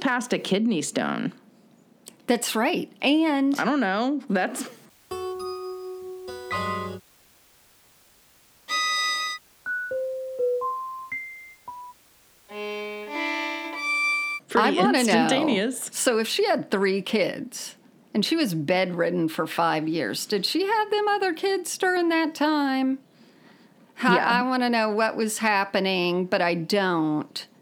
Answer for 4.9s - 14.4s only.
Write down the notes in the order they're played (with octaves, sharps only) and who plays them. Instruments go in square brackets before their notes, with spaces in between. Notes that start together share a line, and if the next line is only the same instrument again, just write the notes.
[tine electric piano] F#4 [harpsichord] A4
[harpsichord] D#6
B3
[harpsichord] G2 F#3 G#3 [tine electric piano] C6 D#6 B6
[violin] D#6 B6
[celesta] F#6
C5
B4
C6
C7
B5
[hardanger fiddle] G#3
D4 E4
D6